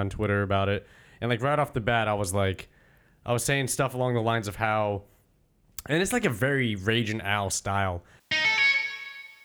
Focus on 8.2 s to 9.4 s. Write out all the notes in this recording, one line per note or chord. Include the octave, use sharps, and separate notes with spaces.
D#4
A4
C#5